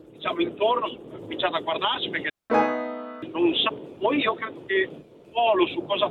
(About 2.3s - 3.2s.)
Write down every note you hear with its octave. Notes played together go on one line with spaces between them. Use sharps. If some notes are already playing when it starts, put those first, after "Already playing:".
A3 B3 D#4 G#5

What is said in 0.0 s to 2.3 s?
diciamo intorno, ha cominciato a guardarsi perché